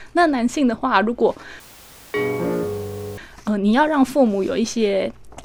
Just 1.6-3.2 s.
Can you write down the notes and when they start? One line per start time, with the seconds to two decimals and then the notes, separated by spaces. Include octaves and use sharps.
2.14 G2 B2 G#4
2.40 F3 A#3 D4
2.62 G1